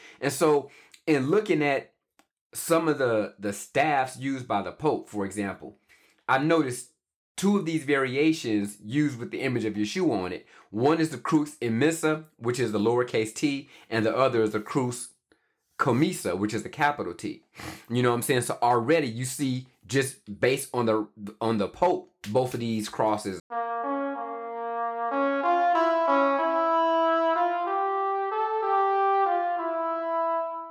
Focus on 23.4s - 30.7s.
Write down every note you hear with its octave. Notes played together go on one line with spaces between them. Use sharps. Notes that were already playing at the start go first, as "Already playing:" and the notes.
A#3
C#4
A#3
C#4
F4
E4
C#4
E4
F4
G4
A4
G4
F4
E4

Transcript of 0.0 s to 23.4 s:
And so in looking at some of the, the staffs used by the Pope, for example, I noticed two of these variations used with the image of Yeshua on it. One is the crux immissa, which is the lowercase t, and the other is the crux commissa, which is the capital T. You know what I'm saying? So already you see just based on the on the Pope, both of these crosses